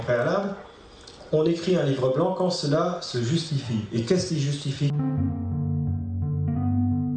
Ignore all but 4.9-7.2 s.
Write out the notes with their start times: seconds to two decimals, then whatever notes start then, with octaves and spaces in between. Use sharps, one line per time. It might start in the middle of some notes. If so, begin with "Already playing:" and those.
Already playing: D3
4.99 C4
5.17 F#2 A#3
5.51 D3
5.87 F#2
6.22 D3
6.48 A#3
6.55 G2 B3
6.91 D3